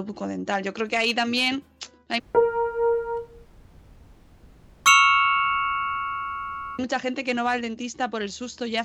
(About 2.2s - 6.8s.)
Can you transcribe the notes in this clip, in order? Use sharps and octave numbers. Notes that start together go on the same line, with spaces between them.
A#4
C#6 E6 F6 C#7 E7 F7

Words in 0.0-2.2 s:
bucodental. Yo creo que ahí también hay